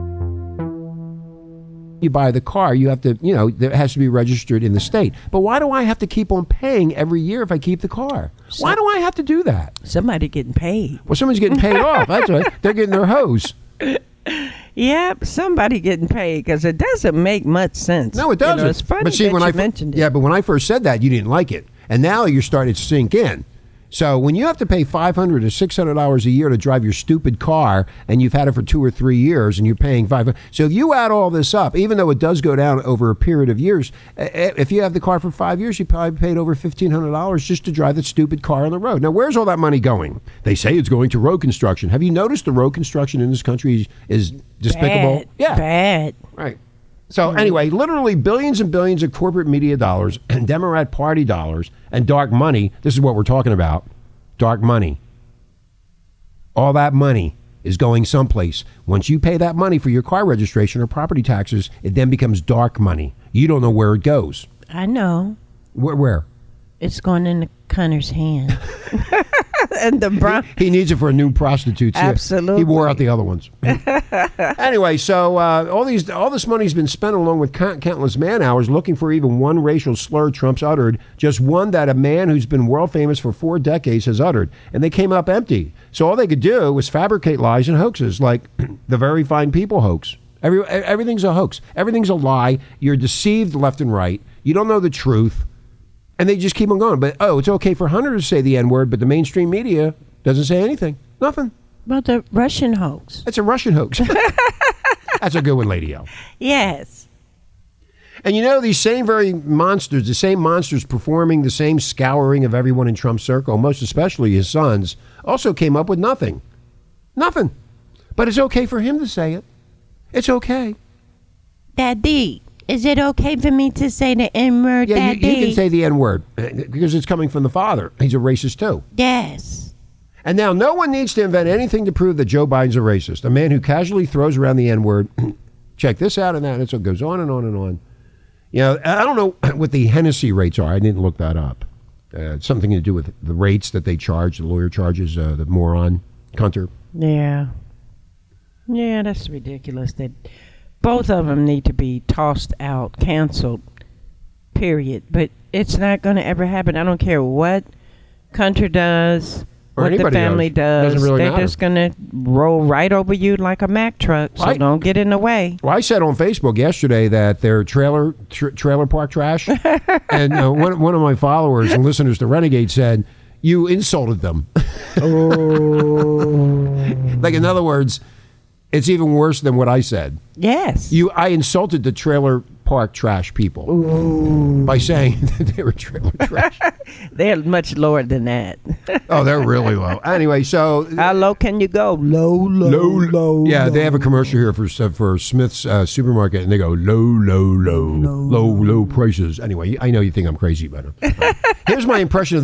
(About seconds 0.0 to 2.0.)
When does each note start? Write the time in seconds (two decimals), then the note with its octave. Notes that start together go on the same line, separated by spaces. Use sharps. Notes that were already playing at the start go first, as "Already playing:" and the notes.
Already playing: F2 F4
0.20 F2
0.59 E3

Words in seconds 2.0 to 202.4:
you buy the car, you have to, you know, it has to be registered in the state. But why do I have to keep on paying every year if I keep the car? Why do I have to do that? Somebody getting paid. Well, someone's getting paid off. That's right. They're getting their hose. Yep, somebody getting paid because it doesn't make much sense. No, it You know, doesn't. it's funny but see, when you I mentioned it. yeah, but when I first said that, you didn't like it, and now you're starting to sink in. So when you have to pay five hundred or six hundred dollars a year to drive your stupid car, and you've had it for two or three years, and you're paying five, so if you add all this up, even though it does go down over a period of years, if you have the car for five years, you probably paid over fifteen hundred dollars just to drive that stupid car on the road. Now, where's all that money going? They say it's going to road construction. Have you noticed the road construction in this country is, is despicable? Bad, yeah, bad. Right. So mm-hmm. anyway, literally billions and billions of corporate media dollars and Democrat Party dollars and dark money. This is what we're talking about. Dark money. All that money is going someplace. Once you pay that money for your car registration or property taxes, it then becomes dark money. You don't know where it goes. I know. Where? where? It's going in the Connor's hand. and the brown. He needs it for a new prostitute. Absolutely. He wore out the other ones. anyway, so uh, all these, all this money's been spent along with count- countless man hours looking for even one racial slur Trump's uttered, just one that a man who's been world famous for four decades has uttered, and they came up empty. So all they could do was fabricate lies and hoaxes, like the very fine people hoax. Every, everything's a hoax. Everything's a lie. You're deceived left and right. You don't know the truth. And they just keep on going. But, oh, it's okay for Hunter to say the N word, but the mainstream media doesn't say anything. Nothing. Well, the Russian hoax. It's a Russian hoax. That's a good one, Lady L. Yes. And you know, these same very monsters, the same monsters performing the same scouring of everyone in Trump's circle, most especially his sons, also came up with nothing. Nothing. But it's okay for him to say it. It's okay. Daddy, is it okay for me to say the N word, Yeah, you, you can say the N word because it's coming from the father. He's a racist too. yes. And now, no one needs to invent anything to prove that Joe Biden's a racist. A man who casually throws around the N word. check this out and that. And so it goes on and on and on. You know, I don't know what the Hennessy rates are. I didn't look that up. Uh, it's something to do with the rates that they charge, the lawyer charges, uh, the moron, Hunter. Yeah. Yeah, that's ridiculous. That both of them need to be tossed out, canceled. Period. But it's not going to ever happen. I don't care what Hunter does, Or what the family does. does. Really They're matter. just going to roll right over you like a Mack truck. So Right. don't get in the way. Well, I said on Facebook yesterday that they're trailer tr- trailer park trash, and uh, one one of my followers and listeners to Renegade said you insulted them. oh. like in other words, it's even worse than what I said. Yes. You, I insulted the trailer park trash people by saying that they were trailer trash. They're much lower than that. oh, they're really low. Anyway, so How low can you go? Low, low, low. Yeah, they have a commercial here for for Smith's uh, supermarket, and they go low, low, low, low, low, prices. Anyway, I know you think I'm crazy, but uh, here's my impression of